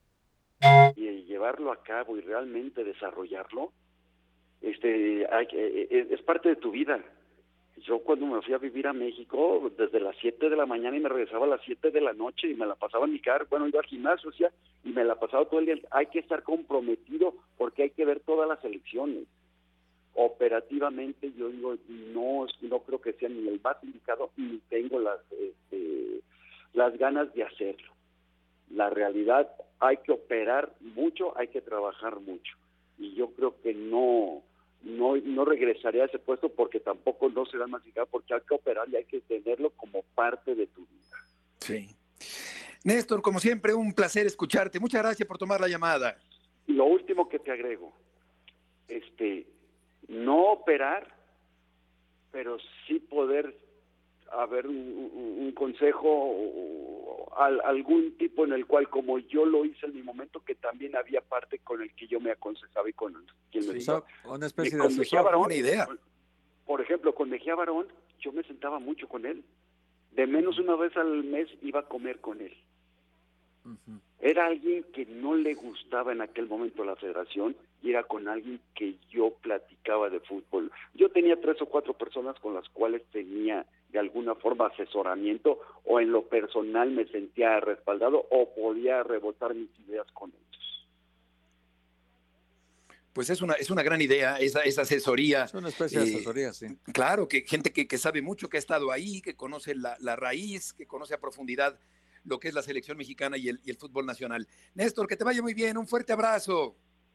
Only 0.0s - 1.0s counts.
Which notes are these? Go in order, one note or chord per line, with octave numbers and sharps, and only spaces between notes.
C#3 F5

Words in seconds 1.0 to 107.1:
llevarlo a cabo y realmente desarrollarlo, este, eh, eh, es parte de tu vida. Yo cuando me fui a vivir a México, desde las 7 de la mañana y me regresaba a las 7 de la noche y me la pasaba en mi carro, bueno, iba al gimnasio, y me la pasaba todo el día. Hay que estar comprometido porque hay que ver todas las elecciones. Operativamente yo digo, no, no creo que sea ni el más indicado ni tengo las, este, las ganas de hacerlo la realidad hay que operar mucho, hay que trabajar mucho. Y yo creo que no, no, no regresaría a ese puesto porque tampoco no será masificado, porque hay que operar y hay que tenerlo como parte de tu vida. Sí. Néstor, como siempre, un placer escucharte. Muchas gracias por tomar la llamada. Y lo último que te agrego, este, no operar, pero sí poder haber un, consejo o, algún tipo en el cual como yo lo hice en mi momento que también había parte con el que yo me aconsejaba y con quien me una especie de Mejía Barón, idea. Por ejemplo con Mejía Barón yo me sentaba mucho con él. De menos una vez al mes iba a comer con él. Era alguien que no le gustaba en aquel momento la federación y era con alguien que yo platicaba de fútbol. Yo tenía tres o cuatro personas con las cuales tenía de alguna forma asesoramiento o en lo personal me sentía respaldado o podía rebotar mis ideas con ellos. Pues es una, es una gran idea esa, esa asesoría. Es una especie de Eh, asesoría, sí. Claro, que gente que, que sabe mucho, que ha estado ahí, que conoce la, la raíz, que conoce a profundidad lo que es la selección mexicana y el, y el fútbol nacional. Néstor, que te vaya muy bien, un fuerte abrazo.